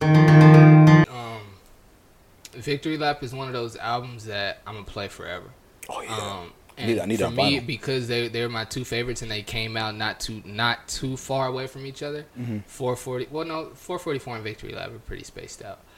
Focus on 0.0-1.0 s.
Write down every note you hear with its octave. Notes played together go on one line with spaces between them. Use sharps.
D#3
F3
D#3
F3
D#3
F3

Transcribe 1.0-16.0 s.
Um, Victory Lap is one of those albums that I'm gonna play forever. Oh yeah. Um, I need- and I need for me, because they they're my two favorites, and they came out not too not too far away from each other. Mhm. 440. Well, no, 444 and Victory Lap are pretty spaced out.